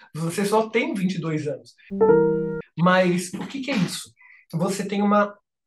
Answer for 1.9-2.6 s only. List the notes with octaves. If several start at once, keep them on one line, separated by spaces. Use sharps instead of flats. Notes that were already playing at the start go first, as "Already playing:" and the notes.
Already playing: G3
A4
E3 A#4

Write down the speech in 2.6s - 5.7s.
Mas o que, que é isso? Você tem uma